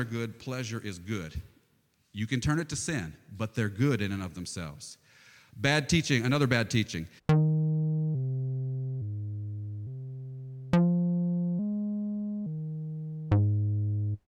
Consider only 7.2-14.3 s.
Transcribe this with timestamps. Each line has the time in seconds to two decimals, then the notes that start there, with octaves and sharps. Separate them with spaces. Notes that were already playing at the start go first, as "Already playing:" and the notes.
7.29 D#3
8.15 C3
9.01 G#2
9.87 C3
10.73 F3
11.59 G#3
12.46 D#3
13.31 G#2